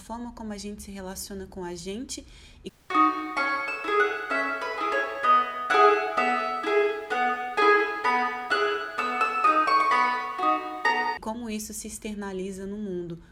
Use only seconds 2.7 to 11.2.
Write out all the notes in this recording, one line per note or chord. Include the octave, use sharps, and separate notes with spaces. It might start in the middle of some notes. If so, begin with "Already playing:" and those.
D#4 F#4
C#4 C#6
E6
E4 G#4
F#5
C#4 E5
B4
E4 G#4
C#5
B3 D#5
E4 G#4 F#5
B3 E5
E4 G#4
B3 F#5
E4 G#4 G#5
B3 B5
E4 G#4 F#6
B3 E6
E6
D#4 F#4 D#6
C#6
C#6
B3 B5
D#4 F#4
B3 A#5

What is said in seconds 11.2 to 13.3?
como isso se externaliza no mundo,